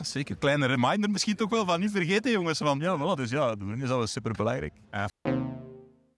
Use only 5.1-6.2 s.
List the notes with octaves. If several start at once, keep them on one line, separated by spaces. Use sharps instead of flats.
D#2 C3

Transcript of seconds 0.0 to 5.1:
zeker. Kleine reminder misschien toch wel van niet vergeten, jongens. Van. Ja, voilà, dus ja, dat is wel super belangrijk. Ja.